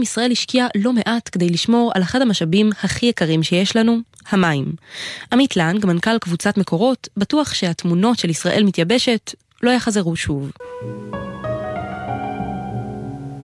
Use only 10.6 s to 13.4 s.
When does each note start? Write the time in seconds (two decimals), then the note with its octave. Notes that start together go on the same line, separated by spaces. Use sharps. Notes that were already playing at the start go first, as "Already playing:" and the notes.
Already playing: B4
10.81 B2 G#3 B3 D#4
11.13 C2 C#5
11.44 B2 G#3 B3 D#4 D#5
11.64 F#5
11.76 C2 F5
11.92 F#5
12.08 B2 G#3 C#4 G5
12.24 G5
12.39 C2
12.71 B2 G#3 C#4
13.02 C#3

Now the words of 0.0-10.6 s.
ישראל השקיעה לא מעט כדי לשמור על אחד המשאבים הכי יקרים שיש לנו, המים. עמית לנג, מנכ"ל קבוצת מקורות, בטוח שהתמונות של ישראל מתייבשת לא יחזרו שוב.